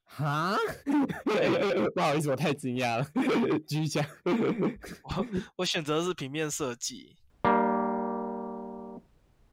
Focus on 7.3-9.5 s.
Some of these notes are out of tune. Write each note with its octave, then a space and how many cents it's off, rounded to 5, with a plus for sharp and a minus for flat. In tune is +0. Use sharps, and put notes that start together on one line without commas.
G3 -20 A#3 +0 D4 +40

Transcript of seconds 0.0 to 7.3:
啊，不好意思，我太惊讶了。继续讲，我我选择的是平面设计。